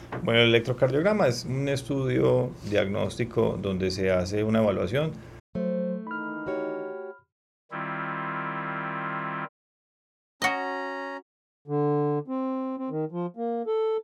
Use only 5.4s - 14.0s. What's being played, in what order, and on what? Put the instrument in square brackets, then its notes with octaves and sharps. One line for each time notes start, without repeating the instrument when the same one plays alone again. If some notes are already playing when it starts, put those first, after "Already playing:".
[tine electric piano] F#3 [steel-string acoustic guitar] A3 [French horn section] C5
[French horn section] D#3 E3 D#4 [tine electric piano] B5 F6
[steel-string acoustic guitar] F#4 G4 C#5
[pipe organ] D#3 G3 C4 E4 F4
[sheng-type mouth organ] C#4 A#5 [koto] F#4 D#5
[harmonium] D3
C4
C4
D#3
F3
A#3
A4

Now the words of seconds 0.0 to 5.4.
Bueno, el electrocardiograma es un estudio diagnóstico donde se hace una evaluación